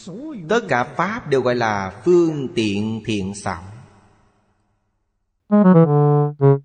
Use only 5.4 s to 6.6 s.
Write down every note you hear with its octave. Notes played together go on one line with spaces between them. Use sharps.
G#3
F#3
E3
D3
C#3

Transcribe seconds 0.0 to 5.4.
Tất cả Pháp đều gọi là phương tiện thiện xảo.